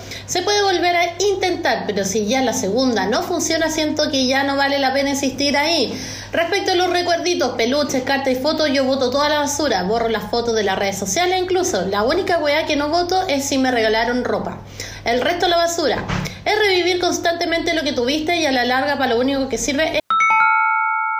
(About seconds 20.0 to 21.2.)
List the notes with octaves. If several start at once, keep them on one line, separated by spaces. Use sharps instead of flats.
E6
C#7
A5
F6